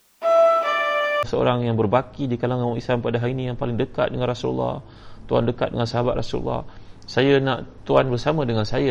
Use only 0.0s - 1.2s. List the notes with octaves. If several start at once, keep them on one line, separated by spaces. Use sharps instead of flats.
E5
D5